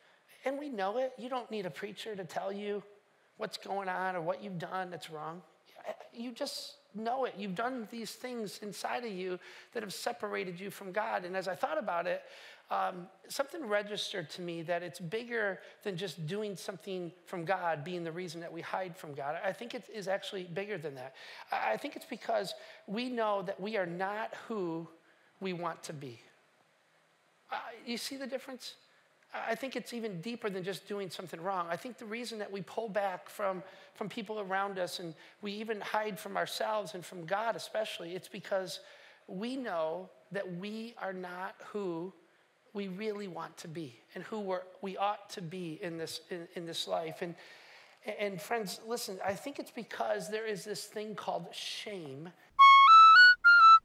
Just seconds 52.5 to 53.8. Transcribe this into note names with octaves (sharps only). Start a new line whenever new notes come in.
C#6
E6
F#6
F6
E6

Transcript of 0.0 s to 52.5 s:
And we know it. You don't need a preacher to tell you what's going on or what you've done that's wrong. You just know it. You've done these things inside of you that have separated you from God. And as I thought about it, um, something registered to me that it's bigger than just doing something from God being the reason that we hide from God. I think it is actually bigger than that. I think it's because we know that we are not who we want to be. Uh, you see the difference? I think it's even deeper than just doing something wrong. I think the reason that we pull back from, from people around us and we even hide from ourselves and from God, especially, it's because we know that we are not who we really want to be and who we're, we ought to be in this, in, in this life. And, and friends, listen, I think it's because there is this thing called shame